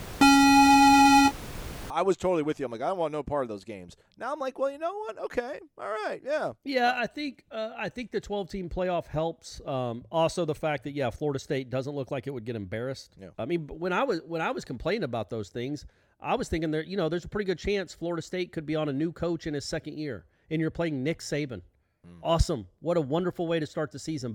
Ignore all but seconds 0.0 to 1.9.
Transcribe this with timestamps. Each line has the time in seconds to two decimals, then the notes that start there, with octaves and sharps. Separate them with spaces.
0.21 C#4 G#5